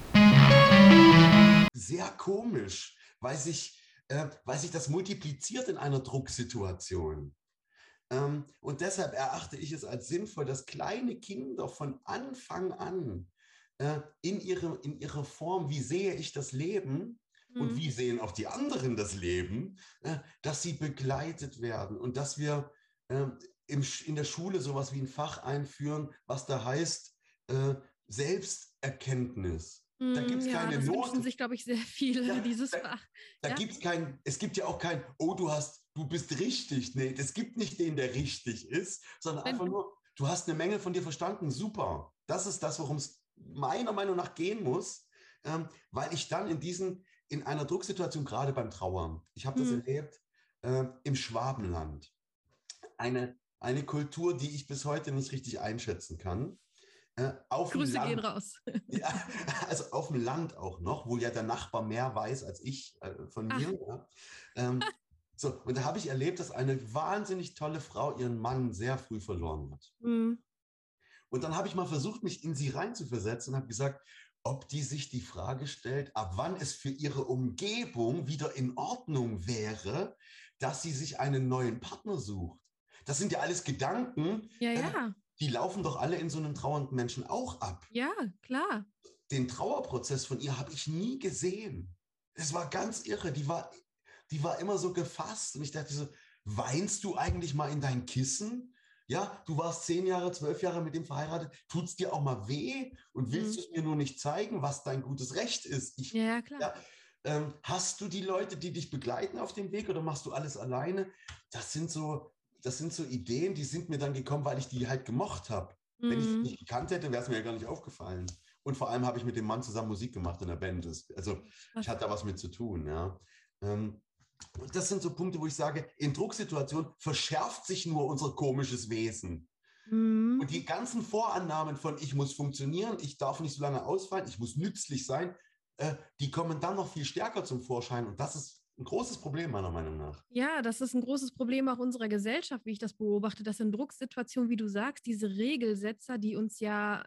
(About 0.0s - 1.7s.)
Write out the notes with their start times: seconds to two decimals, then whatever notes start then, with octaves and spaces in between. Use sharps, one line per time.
0.15 G#3
0.32 C#2
0.50 C#5
0.71 G3
0.91 E4
1.12 E3
1.32 G#3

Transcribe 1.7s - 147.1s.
sehr komisch, weil sich, äh, weil sich das multipliziert in einer Drucksituation. Ähm, und deshalb erachte ich es als sinnvoll, dass kleine Kinder von Anfang an äh, in, ihre, in ihrer Form, wie sehe ich das Leben, mhm. und wie sehen auch die anderen das Leben, äh, dass sie begleitet werden und dass wir äh, im, in der Schule sowas wie ein Fach einführen, was da heißt, Selbsterkenntnis. Da hm, gibt es ja, keine das Noten. sich, glaube ich, sehr viele, ja, dieses da, Fach. Da ja. gibt es kein, es gibt ja auch kein, oh, du hast, du bist richtig. Nee, es gibt nicht den, der richtig ist, sondern Wenn, einfach nur, du hast eine Menge von dir verstanden, super. Das ist das, worum es meiner Meinung nach gehen muss, ähm, weil ich dann in diesen, in einer Drucksituation, gerade beim Trauern, ich habe das mhm. erlebt äh, im Schwabenland, eine, eine Kultur, die ich bis heute nicht richtig einschätzen kann. Äh, Grüße Land, gehen raus. ja, also auf dem Land auch noch, wo ja der Nachbar mehr weiß als ich äh, von mir. Ja. Ähm, so, und da habe ich erlebt, dass eine wahnsinnig tolle Frau ihren Mann sehr früh verloren hat. Mhm. Und dann habe ich mal versucht, mich in sie reinzuversetzen und habe gesagt, ob die sich die Frage stellt, ab wann es für ihre Umgebung wieder in Ordnung wäre, dass sie sich einen neuen Partner sucht. Das sind ja alles Gedanken, ja, ja. Äh, die laufen doch alle in so einem trauernden Menschen auch ab. Ja, klar. Den Trauerprozess von ihr habe ich nie gesehen. Es war ganz irre. Die war, die war immer so gefasst. Und ich dachte so, weinst du eigentlich mal in dein Kissen? Ja, du warst zehn Jahre, zwölf Jahre mit dem verheiratet. Tut es dir auch mal weh? Und willst mhm. du es mir nur nicht zeigen, was dein gutes Recht ist? Ich, ja, klar. Ja, ähm, hast du die Leute, die dich begleiten auf dem Weg oder machst du alles alleine? Das sind so, das sind so Ideen, die sind mir dann gekommen, weil ich die halt gemocht habe. Mhm. Wenn ich sie mhm. nicht gekannt hätte, wäre es mir ja gar nicht aufgefallen. Und vor allem habe ich mit dem Mann zusammen Musik gemacht in der Band. also ich hatte da was mit zu tun. Ja. Ähm, das sind so Punkte, wo ich sage, in Drucksituationen verschärft sich nur unser komisches Wesen. Mhm. Und die ganzen Vorannahmen von ich muss funktionieren, ich darf nicht so lange ausfallen, ich muss nützlich sein, äh, die kommen dann noch viel stärker zum Vorschein und das ist ein großes Problem meiner Meinung nach. Ja, das ist ein großes Problem auch unserer Gesellschaft, wie ich das beobachte, dass in Drucksituationen, wie du sagst, diese Regelsetzer, die uns ja